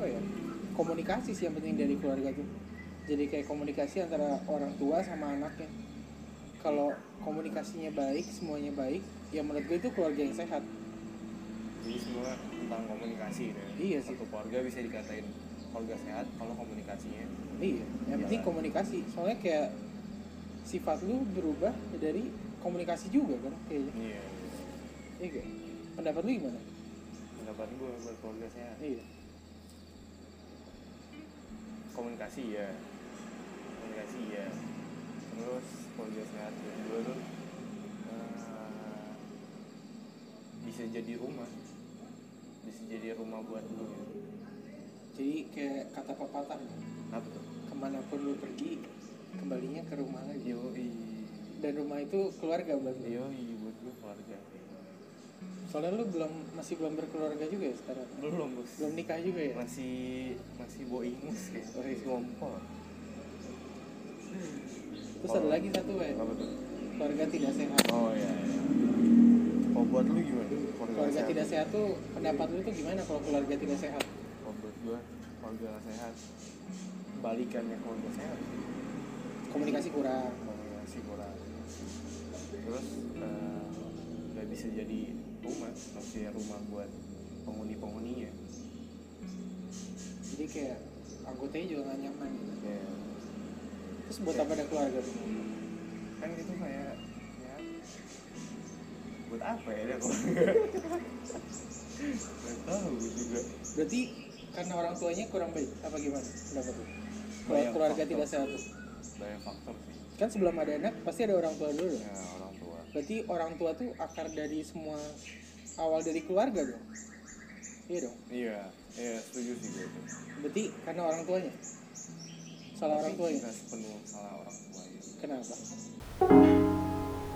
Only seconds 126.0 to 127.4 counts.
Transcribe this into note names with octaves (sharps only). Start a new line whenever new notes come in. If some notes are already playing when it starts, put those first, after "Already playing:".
F#4
F#2 C#3 D#4 G#4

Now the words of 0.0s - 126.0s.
ya? Komunikasi sih yang penting dari keluarga tuh. Jadi kayak komunikasi antara orang tua sama anaknya. Kalau komunikasinya baik semuanya baik ya menurut gue itu keluarga yang sehat. Jadi semua tentang komunikasi deh Iya sih. satu keluarga bisa dikatain keluarga sehat kalau komunikasinya. Iya yang penting Iya. komunikasi. Soalnya kayak sifat lu berubah dari komunikasi juga kan kayaknya. Iya iya. Gak? pendapat lu gimana? Pendapat gue buat keluarga sehat. Iya. Komunikasi ya komunikasi ya terus keluarga sehat gue tuh eh, bisa jadi rumah bisa jadi rumah buat lu ya. jadi kayak kata pepatah apa tuh? Ke mana pun lu pergi kembalinya ke rumah lagi. Yo dan rumah itu keluarga buat lu yo buat gue keluarga. Soalnya lu belum masih belum berkeluarga juga ya sekarang? Belum bos. Belum nikah juga ya? Masih masih boingus ya Oh, iya. masih ngompol. Terus ada lagi satu ya? Keluarga tidak sehat. Oh ya, ya. Kalau buat lu gimana? Keluarga tidak sehat tuh pendapat lu tuh gimana kalau keluarga tidak sehat? Kalau buat gue keluarga sehat balikannya keluarga sehat. Komunikasi kurang. Komunikasi kurang. Terus eh, nggak bisa jadi rumah maksudnya rumah buat penghuni penghuninya jadi kayak anggotanya juga gak nyaman gitu. Ya terus buat apa ada keluarga tuh? Kan itu kayak ya buat apa ya? Keluarga nggak tahu gue juga. Berarti karena orang tuanya kurang baik apa gimana pendapat lu? Kalau Banyak keluarga faktor. tidak sehat tuh? Banyak faktor sih. Kan sebelum ada anak pasti ada orang tua dulu. Ya orang tua. Berarti orang tua tuh akar dari semua awal dari keluarga dong? Iya dong? Iya iya setuju sih gue itu. Berarti karena orang tuanya? Salah orang Tapi tuanya? nggak sepenuh salah orang tua ya kenapa?